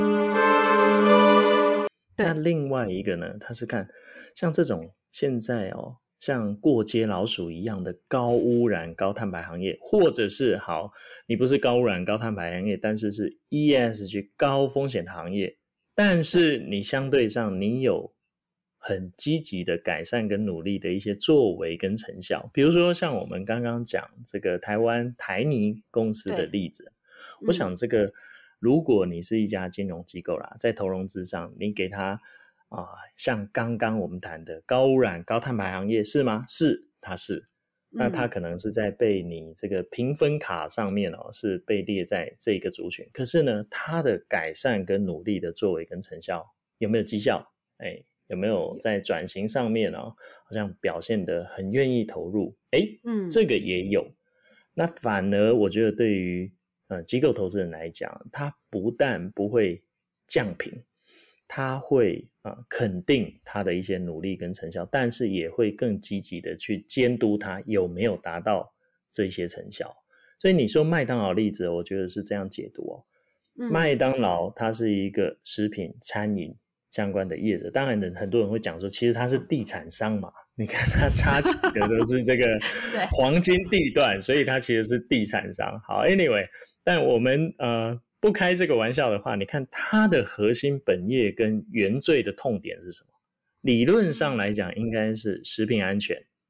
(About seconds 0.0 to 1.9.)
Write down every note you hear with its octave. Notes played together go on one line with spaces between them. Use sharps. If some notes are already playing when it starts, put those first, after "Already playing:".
Already playing: G#3 D4
A4 C5
B4 D5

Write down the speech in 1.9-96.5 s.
对那另外一个呢，它是看像这种现在哦，像过街老鼠一样的高污染、高碳排行业，或者是好，你不是高污染、高碳排行业，但是是 ESG 高风险行业。但是你相对上，你有很积极的改善跟努力的一些作为跟成效，比如说像我们刚刚讲这个台湾台泥公司的例子，嗯我想这个如果你是一家金融机构啦，在投融资上，你给他啊、像刚刚我们谈的高污染、高碳排行业是吗？是，它是。那他可能是在被你这个评分卡上面哦，是被列在这个族群。可是呢，他的改善跟努力的作为跟成效有没有绩效？哎，有没有在转型上面哦，好像表现得很愿意投入？哎，嗯，这个也有。那反而我觉得对于呃机构投资人来讲，他不但不会降评，他会啊、呃肯定他的一些努力跟成效，但是也会更积极的去监督他有没有达到这些成效。所以你说麦当劳例子，我觉得是这样解读哦。嗯麦当劳它是一个食品餐饮相关的业者，当然人很多人会讲说，其实它是地产商嘛。你看它插起的都是这个对黄金地段，所以它其实是地产商。好，anyway，但我们呃不开这个玩笑的话，你看它的核心本业跟原罪的痛点是什么？理论上来讲，应该是食品安全，